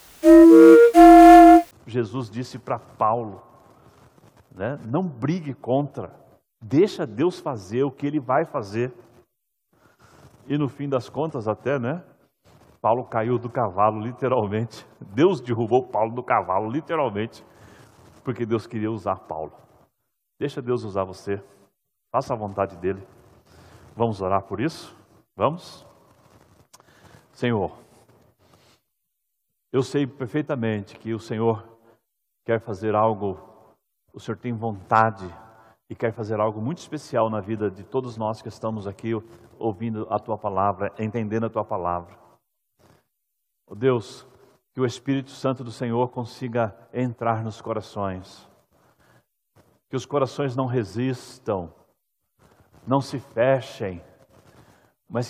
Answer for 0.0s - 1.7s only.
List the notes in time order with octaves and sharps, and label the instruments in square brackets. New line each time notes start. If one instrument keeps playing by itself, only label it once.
[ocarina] E4 [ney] D#5
[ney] A#4
[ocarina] E4 [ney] F5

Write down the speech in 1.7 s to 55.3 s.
Jesus disse para Paulo. Né? Não brigue contra. Deixa Deus fazer o que Ele vai fazer. E no fim das contas, até, né? Paulo caiu do cavalo, literalmente. Deus derrubou Paulo do cavalo, literalmente, porque Deus queria usar Paulo. Deixa Deus usar você. Faça a vontade dele. Vamos orar por isso? Vamos? Senhor, eu sei perfeitamente que o Senhor quer fazer algo, o Senhor tem vontade e quer fazer algo muito especial na vida de todos nós que estamos aqui ouvindo a tua palavra, entendendo a tua palavra. Oh Deus, que o Espírito Santo do Senhor consiga entrar nos corações, que os corações não resistam, não se fechem, mas